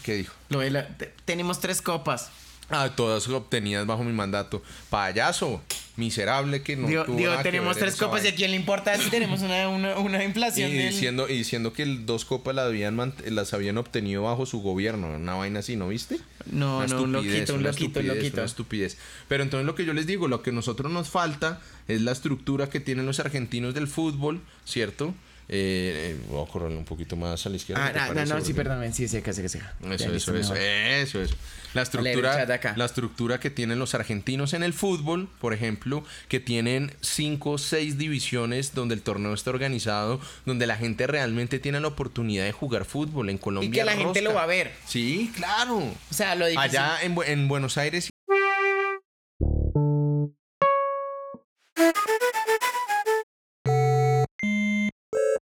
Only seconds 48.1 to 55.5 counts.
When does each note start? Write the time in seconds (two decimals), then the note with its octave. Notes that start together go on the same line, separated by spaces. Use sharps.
48.28 G4
49.41 D1
49.75 D3
50.62 C#5
51.78 E4
51.95 D#6
52.07 A4
52.20 B4
52.34 A5
52.47 A4
52.61 B5
52.73 B5
52.88 G#5
53.06 A4
53.66 C3 A4 F#5
54.39 G#3 C7
55.13 A4 C5 C#5